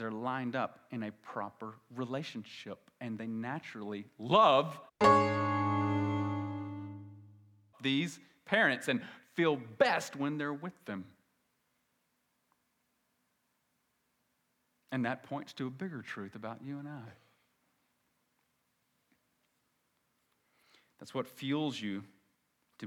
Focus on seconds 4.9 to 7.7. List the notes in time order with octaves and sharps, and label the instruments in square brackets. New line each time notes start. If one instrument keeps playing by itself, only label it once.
[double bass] G#2 D4 [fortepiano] G#3 C#5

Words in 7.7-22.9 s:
these parents and feel best when they're with them. And that points to a bigger truth about you and I. That's what fuels you to